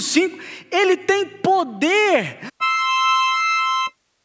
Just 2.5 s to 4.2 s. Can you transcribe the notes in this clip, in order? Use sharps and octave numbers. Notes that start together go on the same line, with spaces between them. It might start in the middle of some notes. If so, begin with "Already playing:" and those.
C6 E6